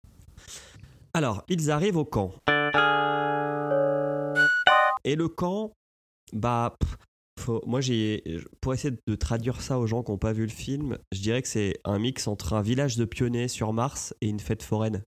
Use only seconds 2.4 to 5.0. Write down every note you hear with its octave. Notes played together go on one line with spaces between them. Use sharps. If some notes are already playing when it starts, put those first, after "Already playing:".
D3 A6 D7 F#7
D3 G#4 G#5 F6
C#5
F#6
D5 D#5 F#5 G5 C6 D#6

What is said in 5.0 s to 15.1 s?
Et le camp, bah, pff, faut- moi, j'ai, pour essayer de traduire ça aux gens qui n'ont pas vu le film, je dirais que c'est un mix entre un village de pionniers sur Mars et une fête foraine.